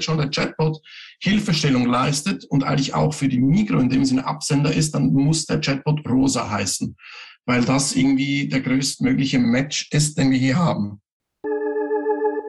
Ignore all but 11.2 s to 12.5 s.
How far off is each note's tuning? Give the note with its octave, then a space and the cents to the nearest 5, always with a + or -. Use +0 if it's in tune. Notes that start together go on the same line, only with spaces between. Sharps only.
D4 +20 G#4 +45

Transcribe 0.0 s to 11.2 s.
schon der Chatbot Hilfestellung leistet und eigentlich auch für die Migro in dem Sinne Absender ist, dann muss der Chatbot Rosa heißen, weil das irgendwie der größtmögliche Match ist, den wir hier haben.